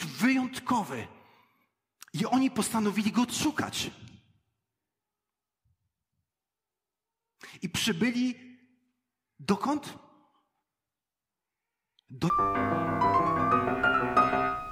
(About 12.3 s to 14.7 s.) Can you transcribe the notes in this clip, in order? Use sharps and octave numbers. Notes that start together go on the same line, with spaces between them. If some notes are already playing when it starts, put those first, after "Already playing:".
Already playing: D6
G2
G#1
E3
G#1
G2 B5
E3 C6
C#6
G#1 D6
B2 D#6
C2
C2 F6
E6
B2
C2 D#6
C2